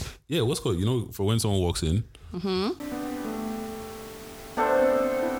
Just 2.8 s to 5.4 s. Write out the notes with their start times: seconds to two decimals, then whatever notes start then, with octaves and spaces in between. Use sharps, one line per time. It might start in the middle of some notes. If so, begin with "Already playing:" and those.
Already playing: C4 D4 G4
2.92 B3
3.25 A3
4.57 A3 B3 D4 A4 C5
4.79 C4
5.00 C4
5.23 E4